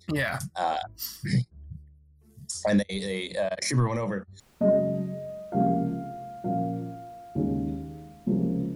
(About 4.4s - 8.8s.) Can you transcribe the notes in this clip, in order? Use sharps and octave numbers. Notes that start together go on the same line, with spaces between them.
F#2 C#3 G#3 D#5
C#2 C3 F3 A#3 C#4 F5
A#2 F3 A#3 C#4 F5
D#2 D#3 G#3 C#4
C#2 C3 F3 A#3 C#4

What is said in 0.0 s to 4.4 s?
Yeah. uh, and they they uh, Shibber went over.